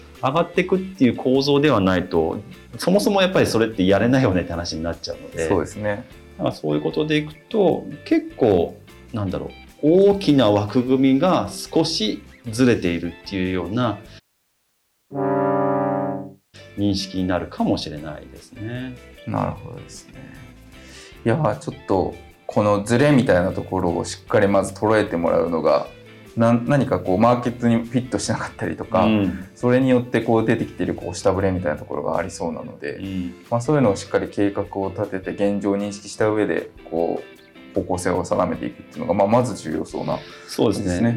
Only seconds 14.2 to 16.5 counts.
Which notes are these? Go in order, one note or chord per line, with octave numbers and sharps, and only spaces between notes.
G2 C#3 G3